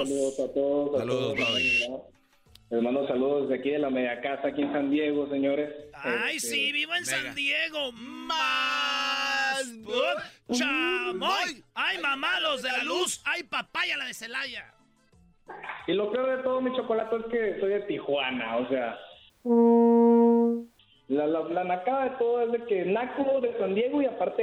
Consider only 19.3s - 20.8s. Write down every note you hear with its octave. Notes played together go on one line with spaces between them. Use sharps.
A#3